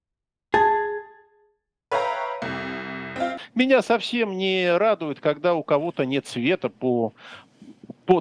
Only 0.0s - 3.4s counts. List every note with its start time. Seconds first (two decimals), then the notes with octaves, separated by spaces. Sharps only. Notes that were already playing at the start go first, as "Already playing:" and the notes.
0.54 G#4 A5 G#6 A6
1.92 B4 C#5 E5 F5 G5 A#5
2.42 C2 F2
3.16 C4 F4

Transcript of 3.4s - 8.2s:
Меня совсем не радует, когда у кого-то нет света по по